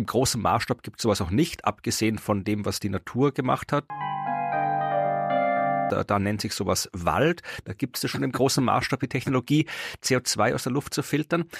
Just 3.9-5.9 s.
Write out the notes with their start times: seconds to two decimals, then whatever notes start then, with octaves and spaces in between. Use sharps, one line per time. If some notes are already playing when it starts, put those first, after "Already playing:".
Already playing: D3 G#5 C6
4.01 G3 G5 B5
4.26 B3 F5 G#5
4.52 D3 D#5 G5
4.79 D3 D#5
4.91 D5 F5
5.04 G3
5.30 C4 D5 F5
5.56 D3 D#5 G5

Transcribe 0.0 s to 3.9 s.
Im großen Maßstab gibt's sowas auch nicht, abgesehen von dem, was die Natur gemacht hat.